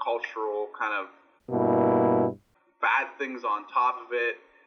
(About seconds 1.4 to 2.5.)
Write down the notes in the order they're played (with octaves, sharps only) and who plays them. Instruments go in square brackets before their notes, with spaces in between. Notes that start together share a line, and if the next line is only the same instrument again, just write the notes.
[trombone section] G2 B2 A#3 E4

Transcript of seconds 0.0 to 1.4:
cultural kind of